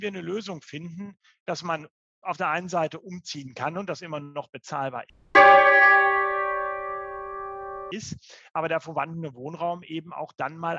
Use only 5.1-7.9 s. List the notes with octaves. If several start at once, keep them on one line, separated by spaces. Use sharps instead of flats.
G4 C#5 D5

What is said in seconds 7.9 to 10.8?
ist, aber der vorhandene Wohnraum eben auch dann mal